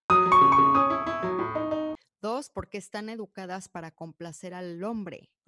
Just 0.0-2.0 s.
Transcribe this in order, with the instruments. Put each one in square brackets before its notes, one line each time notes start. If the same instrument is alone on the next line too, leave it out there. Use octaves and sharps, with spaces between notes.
[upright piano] F#3 [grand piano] D#6
[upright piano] F#3
[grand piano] C#6
[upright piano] C#3
[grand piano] C#6
[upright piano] C#3
[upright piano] C#4 [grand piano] D#6
[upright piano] E4
E4
F#3
A2
D#4
D#4